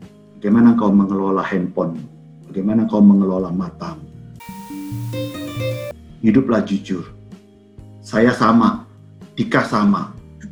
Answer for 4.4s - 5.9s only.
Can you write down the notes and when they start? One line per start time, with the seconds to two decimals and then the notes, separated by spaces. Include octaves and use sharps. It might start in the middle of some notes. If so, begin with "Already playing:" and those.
Already playing: A#4
4.49 G3
4.70 D4
4.91 A#2
5.13 D4 C5
5.34 D4 D#5
5.47 D5
5.56 A#2 C5
5.71 D5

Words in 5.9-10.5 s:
Hiduplah jujur. Saya sama, Tika sama.